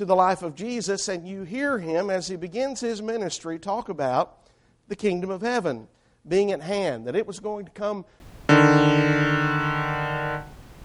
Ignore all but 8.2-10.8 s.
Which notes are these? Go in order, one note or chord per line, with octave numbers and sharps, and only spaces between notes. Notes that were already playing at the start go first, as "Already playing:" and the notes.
D3 D#3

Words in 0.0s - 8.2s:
to the life of Jesus, and you hear him as he begins his ministry talk about the kingdom of heaven being at hand, that it was going to come